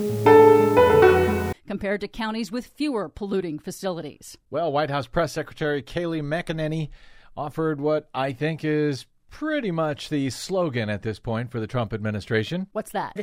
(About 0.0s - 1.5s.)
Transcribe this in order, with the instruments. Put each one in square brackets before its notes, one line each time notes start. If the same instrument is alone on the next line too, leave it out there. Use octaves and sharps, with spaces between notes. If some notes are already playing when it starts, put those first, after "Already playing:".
Already playing: [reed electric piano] G#3 G#4
A2
[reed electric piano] D4 [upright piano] A4
[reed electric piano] G#4
G#3
[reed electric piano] F2 [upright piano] B4
[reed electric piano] D3 [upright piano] A4
[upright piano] F#4
[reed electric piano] F2
G#3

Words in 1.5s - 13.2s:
compared to counties with fewer polluting facilities. Well, White House Press Secretary Kayleigh McEnany offered what I think is pretty much the slogan at this point for the Trump administration. What's that? The